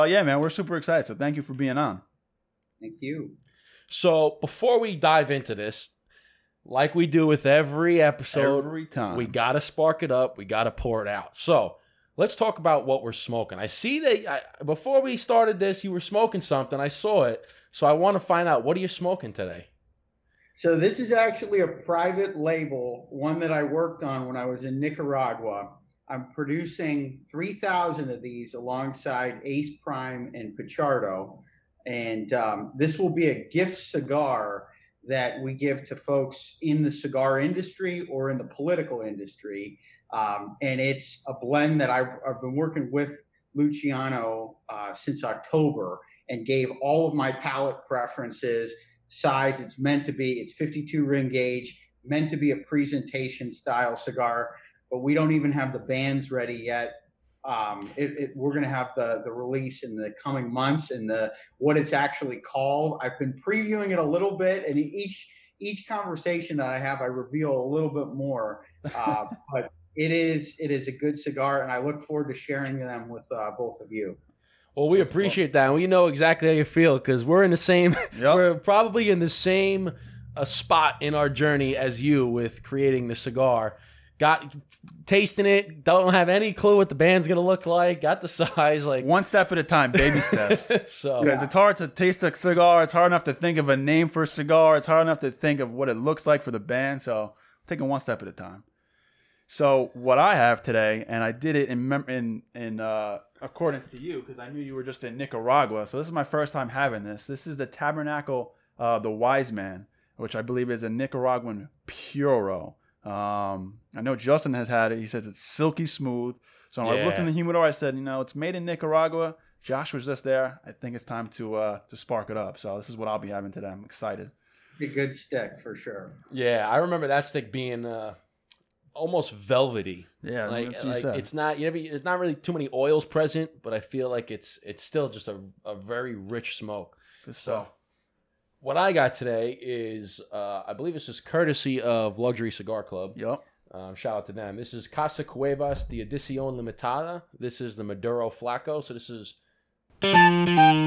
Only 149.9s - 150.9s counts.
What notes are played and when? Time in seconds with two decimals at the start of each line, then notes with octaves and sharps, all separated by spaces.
150.03 G3
150.13 F3 A5
150.47 F3
150.57 D#3 G5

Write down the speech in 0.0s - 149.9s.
yeah, man, we're super excited. So thank you for being on. Thank you. So before we dive into this, like we do with every episode, Every time. we got to spark it up, we got to pour it out. So let's talk about what we're smoking. I see that I, before we started this, you were smoking something. I saw it. So I want to find out what are you smoking today? So, this is actually a private label, one that I worked on when I was in Nicaragua. I'm producing 3,000 of these alongside Ace Prime and Pichardo. And um, this will be a gift cigar that we give to folks in the cigar industry or in the political industry. Um, and it's a blend that I've, I've been working with Luciano uh, since October and gave all of my palate preferences, size. It's meant to be, it's 52 ring gauge, meant to be a presentation style cigar, but we don't even have the bands ready yet. Um, it, it, we're going to have the the release in the coming months and the what it's actually called. I've been previewing it a little bit, and each each conversation that I have, I reveal a little bit more. Uh, but it is it is a good cigar, and I look forward to sharing them with uh, both of you. Well, we appreciate that. And we know exactly how you feel because we're in the same, Yep. we're probably in the same uh, spot in our journey as you with creating the cigar. Got tasting it, don't have any clue what the band's gonna look like. Got the size, like One step at a time, baby steps. so. Because it's hard to taste a cigar. It's hard enough to think of a name for a cigar. It's hard enough to think of what it looks like for the band. So taking one step at a time. So what I have today, and I did it in mem- in in uh, accordance to you because I knew you were just in Nicaragua. So this is my first time having this. This is the Tabernacle, uh, the Wise Man, which I believe is a Nicaraguan puro. Um, I know Justin has had it. He says it's silky smooth. So when I looked in the humidor, I said, you know, it's made in Nicaragua. Josh was just there. I think it's time to uh, to spark it up. So this is what I'll be having today. I'm excited. A good stick for sure. Yeah, I remember that stick being uh, almost velvety. Yeah, like, that's what you like said. it's not you never, it's not really too many oils present, but I feel like it's it's still just a, a very rich smoke. Good So stuff. What I got today is uh, I believe this is courtesy of Luxury Cigar Club. Yep. Um, shout out to them. This is Casa Cuevas, the Edición Limitada. This is the Maduro Flaco. So this is